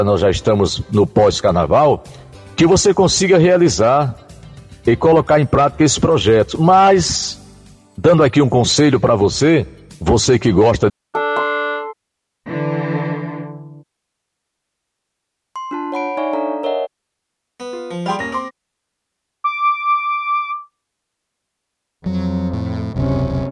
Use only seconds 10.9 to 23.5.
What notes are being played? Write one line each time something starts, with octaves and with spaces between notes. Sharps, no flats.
D4 A4
C6
D3 E3
C6
D4 F4 A5
C#5 F#5 B5 D7
D#4 C#5 D5 E5 G#5 C#6
D4 A4 D5 F5 A#5
A#4 C#5 D#5 E5 F#5 G#5
B3
F4
F3
G3 F4 G#4 G5 C6
D#1 A#3 C#4 A#6
C4 C6 D6
D6
F2 F#3
A2
E1 C#2 F#2 C3 C#4